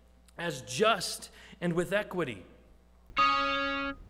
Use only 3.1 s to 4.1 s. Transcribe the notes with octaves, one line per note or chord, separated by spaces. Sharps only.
C#4 C#5 D#6